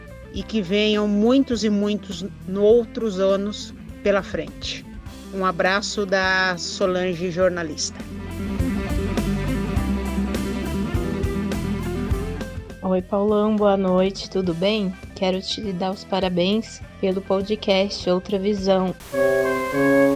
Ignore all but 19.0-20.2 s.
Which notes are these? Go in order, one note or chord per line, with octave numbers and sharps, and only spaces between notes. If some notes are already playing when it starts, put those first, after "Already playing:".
C3 C#5
C5
C#3 C#5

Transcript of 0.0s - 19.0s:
e que venham muitos e muitos outros anos pela frente. Um abraço da Solange jornalista. Oi, Paulão, boa noite, tudo bem? Quero te dar os parabéns pelo podcast Outra Visão.